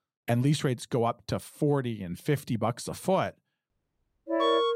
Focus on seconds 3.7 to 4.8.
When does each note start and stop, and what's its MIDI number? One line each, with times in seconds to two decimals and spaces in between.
4.27 4.57 64
4.27 4.57 73
4.27 4.57 74
4.40 4.73 70
4.40 4.70 85